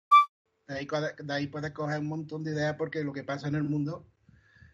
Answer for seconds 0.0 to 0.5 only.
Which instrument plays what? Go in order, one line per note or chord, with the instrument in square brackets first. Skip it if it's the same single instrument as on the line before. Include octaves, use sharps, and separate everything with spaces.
[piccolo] D6